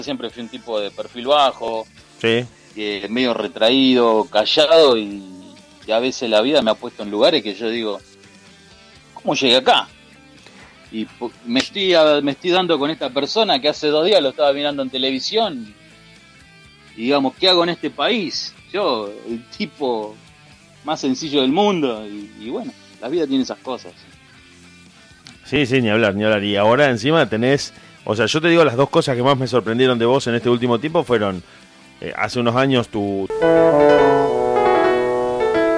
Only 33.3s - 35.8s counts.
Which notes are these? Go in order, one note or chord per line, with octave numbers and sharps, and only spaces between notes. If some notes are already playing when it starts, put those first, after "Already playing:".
Already playing: A4
E3 B4
A4
D3
A4
B4
C#3 A4
B2
G#4
F#4
E4
B2 F#4
A4
E4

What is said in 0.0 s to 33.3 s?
siempre fui un tipo de perfil bajo, sí. medio retraído, callado, y, y a veces la vida me ha puesto en lugares que yo digo, ¿cómo llegué acá? Y me estoy, me estoy dando con esta persona que hace dos días lo estaba mirando en televisión. Y digamos, ¿qué hago en este país? Yo, el tipo más sencillo del mundo. Y, bueno, la vida tiene esas cosas. Sí, sí, ni hablar, ni hablar. Y ahora encima tenés, o sea, yo te digo las dos cosas que más me sorprendieron de vos en este último tiempo fueron eh, hace unos años tu,